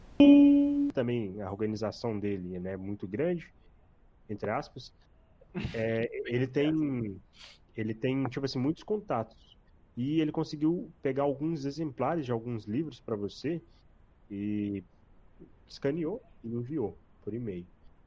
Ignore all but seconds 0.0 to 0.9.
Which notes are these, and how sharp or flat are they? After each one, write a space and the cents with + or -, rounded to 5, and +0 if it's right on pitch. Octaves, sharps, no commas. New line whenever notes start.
C#4 +45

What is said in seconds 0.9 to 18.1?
também, a organização dele é né, muito grande, entre aspas, é, ele tem, ele tem, tipo assim, muitos contatos. E ele conseguiu pegar alguns exemplares de alguns livros para você e escaneou e enviou por e-mail.